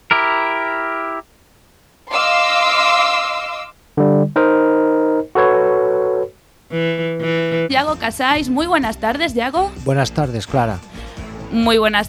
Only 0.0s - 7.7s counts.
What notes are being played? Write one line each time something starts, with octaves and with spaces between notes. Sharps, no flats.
E4 G4 A#4
D#5 F5 C6 D6 E6
D3 G3
D#4 A#4 C5 D#5
F#4 A4 B4 C#5
E3
E3